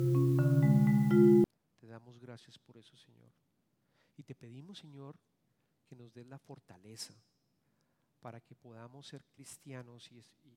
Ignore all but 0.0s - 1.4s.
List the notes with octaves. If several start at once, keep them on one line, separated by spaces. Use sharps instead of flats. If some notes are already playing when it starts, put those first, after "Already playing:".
Already playing: C3 F4
C#4
D3
G#3
G#3
G#3 F4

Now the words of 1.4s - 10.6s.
Te damos gracias por eso, Señor. Y te pedimos, Señor, que nos des la fortaleza para que podamos ser cristianos y,